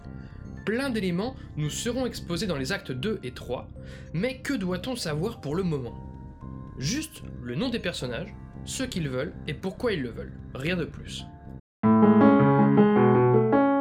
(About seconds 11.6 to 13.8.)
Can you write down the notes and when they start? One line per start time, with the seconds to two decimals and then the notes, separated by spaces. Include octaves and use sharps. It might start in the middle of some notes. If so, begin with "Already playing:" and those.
11.83 A2
12.02 G#3
12.21 C#4
12.39 C#3
12.58 G#3
12.77 G#3
12.96 B2
13.15 B2
13.33 A3
13.52 C#4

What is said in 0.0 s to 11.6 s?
Plein d'éléments nous seront exposés dans les actes 2 et 3, mais que doit-on savoir pour le moment? Juste le nom des personnages, ce qu'ils veulent et pourquoi ils le veulent, rien de plus.